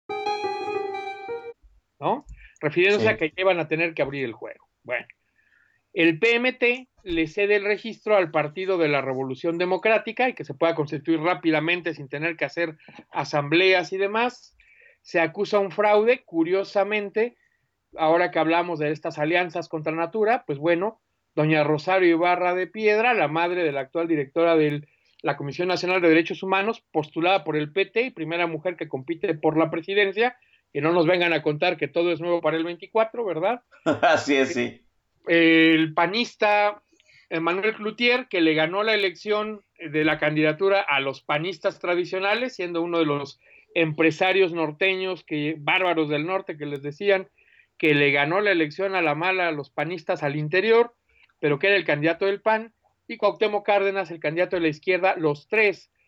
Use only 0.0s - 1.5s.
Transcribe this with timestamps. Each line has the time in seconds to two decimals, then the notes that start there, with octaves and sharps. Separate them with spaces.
0.09 G#4 G5
0.26 G#4 G#5
0.44 G4
0.61 G4
0.67 G#4
0.75 G4
0.94 G5
1.06 G5
1.28 A#4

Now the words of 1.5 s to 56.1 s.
¿no? Refiriéndose a que iban a tener que abrir el juego. Bueno, el PMT le cede el registro al Partido de la Revolución Democrática y que se pueda constituir rápidamente sin tener que hacer asambleas y demás. Se acusa un fraude, curiosamente, ahora que hablamos de estas alianzas contra Natura, pues bueno, doña Rosario Ibarra de Piedra, la madre de la actual directora de la Comisión Nacional de Derechos Humanos, postulada por el PT y primera mujer que compite por la presidencia, que no nos vengan a contar que todo es nuevo para el 24, ¿verdad? Así es, sí. El panista Manuel Cloutier, que le ganó la elección de la candidatura a los panistas tradicionales, siendo uno de los empresarios norteños, que bárbaros del norte, que les decían que le ganó la elección a la mala a los panistas al interior, pero que era el candidato del PAN, y Cuauhtémoc Cárdenas, el candidato de la izquierda, los tres